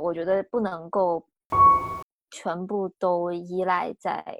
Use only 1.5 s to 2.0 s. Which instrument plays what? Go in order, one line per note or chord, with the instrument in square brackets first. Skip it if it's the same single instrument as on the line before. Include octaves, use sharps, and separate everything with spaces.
[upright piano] C#6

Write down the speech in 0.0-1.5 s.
我觉得不能够